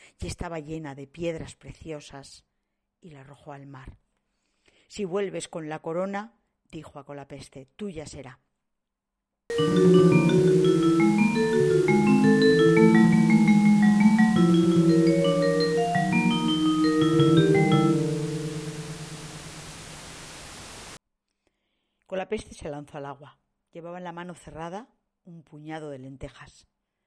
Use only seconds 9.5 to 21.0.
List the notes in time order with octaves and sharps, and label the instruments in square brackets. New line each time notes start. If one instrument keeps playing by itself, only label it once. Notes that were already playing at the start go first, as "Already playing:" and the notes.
Already playing: [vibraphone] A#4
[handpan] D#3 [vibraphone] D4
[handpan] F3
F#3
[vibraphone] F#4
[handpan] F3
[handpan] E3 [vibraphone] D4
[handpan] D3 [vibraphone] A#3
[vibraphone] F#4
[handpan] D#3
[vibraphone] F#4
E4
E4
G#3
A#3
A4
F#4
[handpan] D3
[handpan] D#3 [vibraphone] F4
[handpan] D3 [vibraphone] G#3
[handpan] D#3 [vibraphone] C4
[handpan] D#3 [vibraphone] A4
[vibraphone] A4
[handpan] E3
[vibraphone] E4
[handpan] E3
[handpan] F3 [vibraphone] A3
[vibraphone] F#3
[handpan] E3
[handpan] D#3 [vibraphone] A3
[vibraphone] G#3
G#3
G#3
F#3
A3
F#3
[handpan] F3 [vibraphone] E4
[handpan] F3
[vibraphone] E4
[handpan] F#3
[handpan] E3 [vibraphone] E4
[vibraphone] A#4
C#5
D4
A#4
A#4
F5
[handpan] D#3 [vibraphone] F#3
[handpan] F3 [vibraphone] A#3
[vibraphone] D#4
D#4
D#4
A#4
[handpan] D#3 [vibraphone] E4
[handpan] D#3
[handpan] D3 [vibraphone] E4
[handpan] E3
[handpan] D#3 [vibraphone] G4
[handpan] D#3 [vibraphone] G3
[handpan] D3 [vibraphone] E4